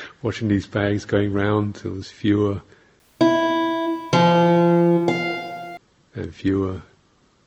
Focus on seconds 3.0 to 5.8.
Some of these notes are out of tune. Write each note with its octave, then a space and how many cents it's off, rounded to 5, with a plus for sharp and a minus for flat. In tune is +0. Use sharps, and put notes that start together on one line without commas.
E4 +0
F3 -30
F5 +0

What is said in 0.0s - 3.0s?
watching these bags going round till there's fewer